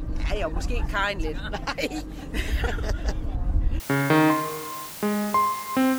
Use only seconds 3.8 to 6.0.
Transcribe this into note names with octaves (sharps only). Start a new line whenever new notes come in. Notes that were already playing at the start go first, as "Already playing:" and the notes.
C#3
D#3
C6
G#3
C6
C4